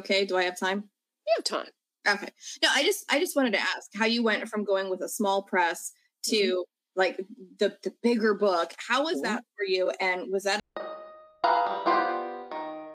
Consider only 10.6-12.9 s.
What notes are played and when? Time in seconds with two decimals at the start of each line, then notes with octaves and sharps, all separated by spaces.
10.76 D#5
11.44 G#4 B4 E5 F5 A#5
11.66 G3
11.86 B3 F4 G4 C5 D5
12.51 D#3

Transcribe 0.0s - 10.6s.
okay? Do I have time? You have time. Okay. No, I just I just wanted to ask how you went from going with a small press to mm-hmm like the the bigger book how was that for you and was that